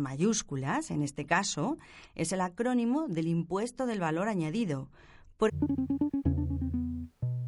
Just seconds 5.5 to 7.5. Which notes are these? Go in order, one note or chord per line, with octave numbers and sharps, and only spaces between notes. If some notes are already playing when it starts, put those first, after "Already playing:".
Already playing: F2 D3
D4
C#4
C4
C#4
D4
C#4
E2 C#3 C#4
D4
C#4
C4
B3
B2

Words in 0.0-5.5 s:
mayúsculas, en este caso, es el acrónimo del impuesto del valor añadido. Por